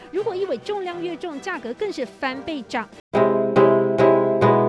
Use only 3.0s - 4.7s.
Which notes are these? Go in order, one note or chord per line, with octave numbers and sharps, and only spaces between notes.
C3 G#3 C4 E4
C3 G#3 C4 E4
C3 G#3 C4 E4
B2 G#3 B3 E4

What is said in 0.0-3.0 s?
如果一尾重量越重，价格更是翻倍涨。